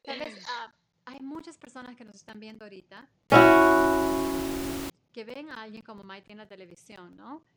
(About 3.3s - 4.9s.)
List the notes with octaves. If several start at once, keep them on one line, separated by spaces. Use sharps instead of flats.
C#4 E4 F#4